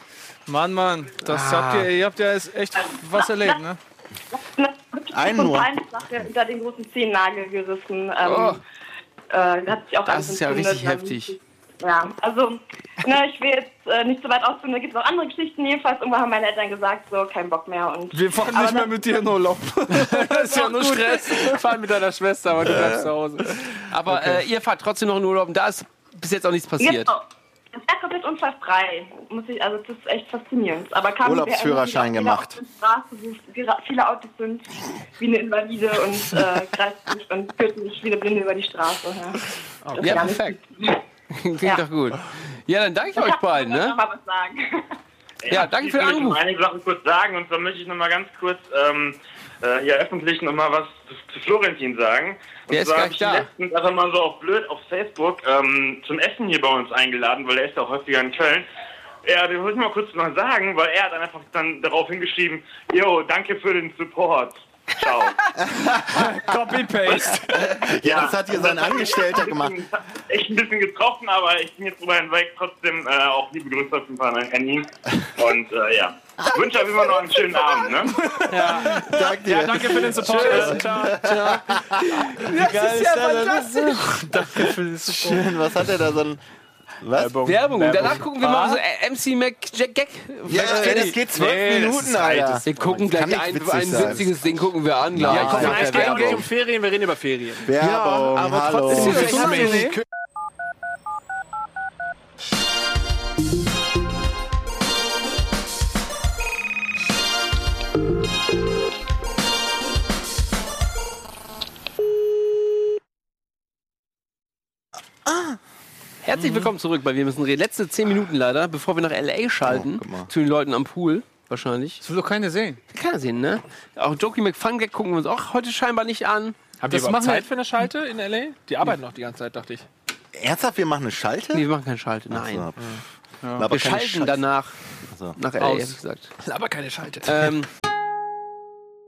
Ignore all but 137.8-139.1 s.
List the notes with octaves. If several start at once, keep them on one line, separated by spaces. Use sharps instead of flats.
G#4